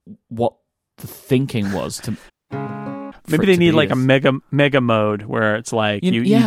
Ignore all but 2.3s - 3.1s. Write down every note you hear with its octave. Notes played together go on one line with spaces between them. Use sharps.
C#3 G#3
C#3
C#4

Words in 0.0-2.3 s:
what the thinking was to